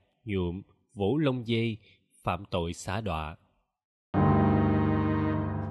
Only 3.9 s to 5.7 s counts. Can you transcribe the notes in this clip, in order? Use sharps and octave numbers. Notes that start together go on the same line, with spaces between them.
D2 G2 D#3